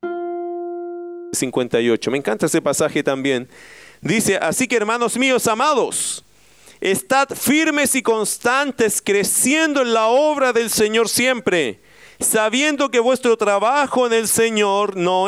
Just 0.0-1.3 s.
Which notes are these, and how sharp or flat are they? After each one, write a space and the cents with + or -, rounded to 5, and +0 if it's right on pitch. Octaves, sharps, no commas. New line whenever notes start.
F4 -5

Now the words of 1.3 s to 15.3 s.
58. Me encanta ese pasaje también. Dice, así que hermanos míos amados, estad firmes y constantes, creciendo en la obra del Señor siempre, sabiendo que vuestro trabajo en el Señor no